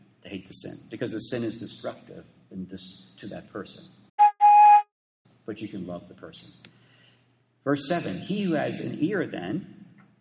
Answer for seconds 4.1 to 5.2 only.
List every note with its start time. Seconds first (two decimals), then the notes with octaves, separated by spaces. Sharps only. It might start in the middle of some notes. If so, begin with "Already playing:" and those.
4.19 G#5
4.41 G#5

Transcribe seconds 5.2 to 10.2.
but you can love the person. Verse 7 He who has an ear, then,